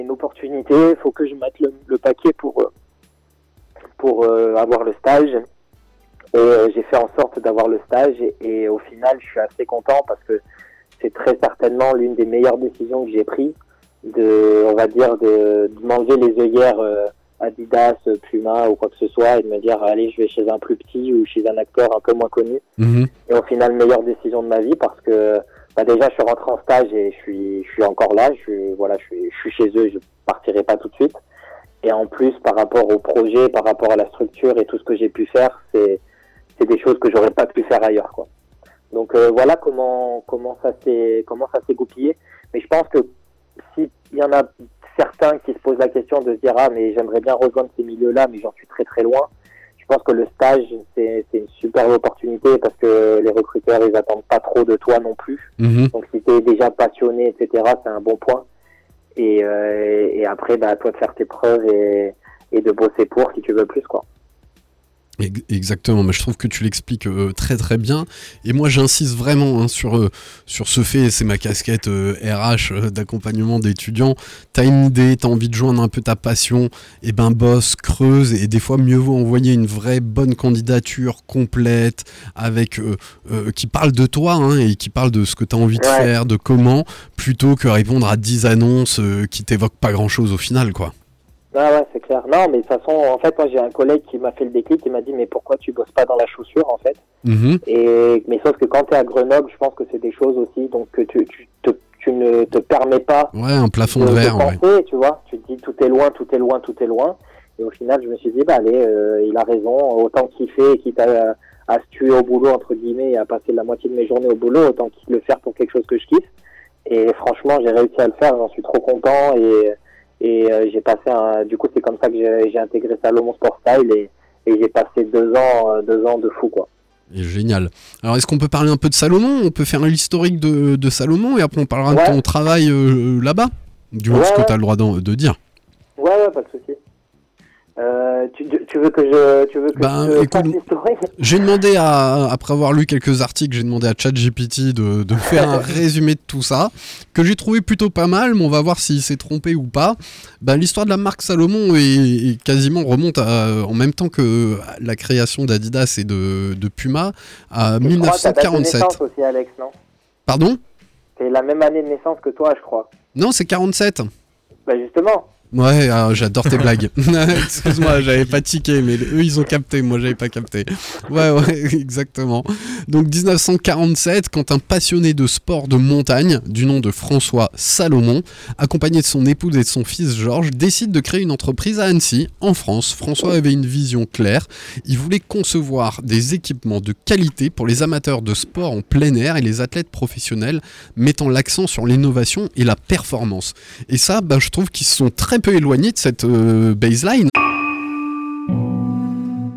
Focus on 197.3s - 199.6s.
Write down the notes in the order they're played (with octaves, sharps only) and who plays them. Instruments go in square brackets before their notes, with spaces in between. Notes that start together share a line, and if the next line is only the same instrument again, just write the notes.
[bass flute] D4 [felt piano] D6 D#7
[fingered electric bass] A#2 F#3 [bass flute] B3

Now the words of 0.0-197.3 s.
une opportunité, il faut que je mette le, le paquet pour, euh, pour euh, avoir le stage. Et euh, j'ai fait en sorte d'avoir le stage et, et au final, je suis assez content parce que c'est très certainement l'une des meilleures décisions que j'ai prises de, on va dire, de, de m'enlever les œillères euh, Adidas, Puma ou quoi que ce soit et de me dire, allez, je vais chez un plus petit ou chez un acteur un peu moins connu. Mhm. Et au final, meilleure décision de ma vie parce que bah déjà, je suis rentré en stage et je suis, je suis encore là. Je suis, voilà, je suis, je suis chez eux. Je partirai pas tout de suite. Et en plus, par rapport au projet, par rapport à la structure et tout ce que j'ai pu faire, c'est, c'est des choses que j'aurais pas pu faire ailleurs, quoi. Donc euh, voilà comment comment ça s'est comment ça s'est goupillé. Mais je pense que s'il y en a certains qui se posent la question de se dire ah mais j'aimerais bien rejoindre ces milieux-là, mais j'en suis très très loin. Je pense que le stage c'est une super opportunité parce que les recruteurs ils attendent pas trop de toi non plus. Mhm. Donc si tu es déjà passionné etc c'est un bon point. Et, euh, et après bah à toi de faire tes preuves et et de bosser pour si tu veux plus quoi. Ex- Exactement, mais je trouve que tu l'expliques euh, très très bien. Et moi j'insiste vraiment hein, sur, euh, sur ce fait, c'est ma casquette euh, RH euh, d'accompagnement d'étudiants. T'as une idée, t'as envie de joindre un peu ta passion, et ben bosse, creuse, et des fois mieux vaut envoyer une vraie bonne candidature complète, avec euh, euh, qui parle de toi hein, et qui parle de ce que t'as envie de faire, de comment, plutôt que répondre à 10 annonces euh, qui t'évoquent pas grand chose au final quoi. Ah ouais, c'est clair. Non, mais de toute façon, en fait, moi j'ai un collègue qui m'a fait le déclic, qui m'a dit mais pourquoi tu bosses pas dans la chaussure en fait? Mhm. Et mais sauf que quand tu es à Grenoble, je pense que c'est des choses aussi donc que tu, tu, te- tu ne te permets pas Ouais, un plafond de, verre, ouais. penser, tu vois. Tu te dis tout est loin, tout est loin, tout est loin. Et au final, je me suis dit bah allez, euh, il a raison. Autant kiffer, quitte à, à se tuer au boulot entre guillemets et à passer la moitié de mes journées au boulot, autant qu'il le faire pour quelque chose que je kiffe. Et franchement, j'ai réussi à le faire. J'en suis trop content et et euh, j'ai passé un. Du coup, c'est comme ça que j'ai intégré Salomon Sport Style et et j'ai passé deux ans, euh, deux ans de fou quoi. Et génial. Alors, est-ce qu'on peut parler un peu de Salomon? On peut faire l'historique de, de Salomon et après on parlera Ouais. de ton travail euh, là-bas Du moins, Ouais, ce que ouais. tu as le droit de dire. Ouais, ouais, pas de souci. Euh, tu, tu veux que je, tu veux que Ben, je écoute, J'ai demandé à, après avoir lu quelques articles, j'ai demandé à ChatGPT de, de faire un résumé de tout ça, que j'ai trouvé plutôt pas mal, mais on va voir s'il s'est trompé ou pas. Ben, L'histoire de la marque Salomon est, est quasiment remonte à- en même temps que la création d'Adidas et de, de Puma à Je crois que ta date de 1947. naissance aussi, Alex, non? Pardon? C'est la même année de naissance que toi, je crois. Non, c'est 47. Bah justement. Ouais, ah, j'adore tes blagues. Excuse-moi, j'avais pas tiqué, mais eux ils ont capté, moi j'avais pas capté. Ouais, ouais, exactement. Donc 1947, quand un passionné de sport de montagne, du nom de François Salomon, accompagné de son épouse et de son fils Georges, décide de créer une entreprise à Annecy, en France. François avait une vision claire. Il voulait concevoir des équipements de qualité pour les amateurs de sport en plein air et les athlètes professionnels, mettant l'accent sur l'innovation et la performance. Et ça, bah, je trouve qu'ils sont très peu éloignés de cette euh, baseline.